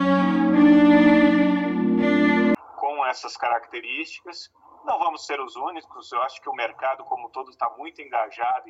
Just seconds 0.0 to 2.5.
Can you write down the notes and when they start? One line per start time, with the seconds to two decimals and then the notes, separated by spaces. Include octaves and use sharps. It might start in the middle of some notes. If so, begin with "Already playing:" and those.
Already playing: F#3 C#4
0.17 A#3 D#4
0.54 F#3 D4
0.91 A#3 D#4
1.27 F#3
1.64 A3 C4 F4 A#4
2.00 F#3 D4
2.36 A3 C4 F4 A#4